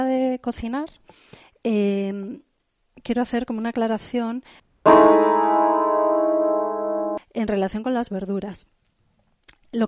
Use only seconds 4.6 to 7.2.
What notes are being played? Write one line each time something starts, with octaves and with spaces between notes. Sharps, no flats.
G#3 A3 D#4 E4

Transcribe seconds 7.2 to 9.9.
en relación con las verduras. Lo